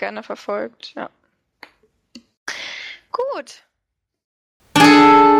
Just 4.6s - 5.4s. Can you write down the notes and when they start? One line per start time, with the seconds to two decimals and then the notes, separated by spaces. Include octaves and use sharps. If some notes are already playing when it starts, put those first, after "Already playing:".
4.76 D4
4.80 G#4
4.84 A4